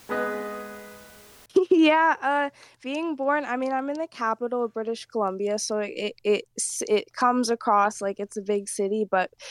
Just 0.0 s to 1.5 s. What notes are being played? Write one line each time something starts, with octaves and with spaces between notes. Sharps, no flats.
G#3 B3 G#4 B4 D#5